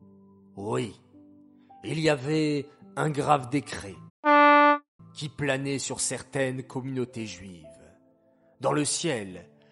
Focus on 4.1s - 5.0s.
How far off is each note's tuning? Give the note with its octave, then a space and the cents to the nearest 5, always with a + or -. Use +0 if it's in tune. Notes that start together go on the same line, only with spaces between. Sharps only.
D4 -10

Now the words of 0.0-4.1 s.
Oui, il y avait un grave décret